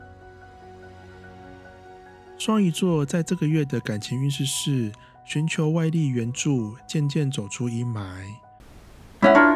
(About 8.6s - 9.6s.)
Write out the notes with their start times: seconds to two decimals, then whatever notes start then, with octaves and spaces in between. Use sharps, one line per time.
9.22 G#2 C#4 E4 F#5
9.35 D4 F4 A#4 C#5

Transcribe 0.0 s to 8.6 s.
双鱼座在这个月的感情运势是。寻求外力援助，渐渐走出阴霾。